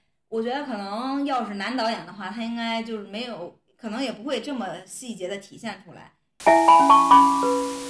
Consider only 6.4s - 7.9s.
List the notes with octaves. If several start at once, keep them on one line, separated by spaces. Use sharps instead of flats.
E4 E5 G#5
G#5 B5
C#4
A5 C#6
C#4 B5 D6
B4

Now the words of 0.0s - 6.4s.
我觉得可能要是男导演的话，他应该就是没有，可能也不会这么细节的体现出来，